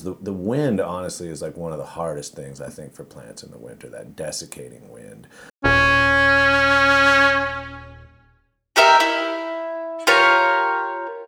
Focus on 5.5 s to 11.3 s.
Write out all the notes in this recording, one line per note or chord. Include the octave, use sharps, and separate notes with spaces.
D#1 C#4
D#4 G4 A#4 E5
E4
F4 G4 A#4 C#5